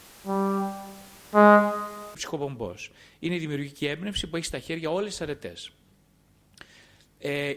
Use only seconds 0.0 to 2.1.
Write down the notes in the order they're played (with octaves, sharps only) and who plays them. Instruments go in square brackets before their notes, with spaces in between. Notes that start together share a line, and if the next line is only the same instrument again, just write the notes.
[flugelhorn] G3
G#3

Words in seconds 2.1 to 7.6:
ψυχοπομπός. Είναι η δημιουργική έμπνευση που έχει στα χέρια όλες τις αρετές. Ε,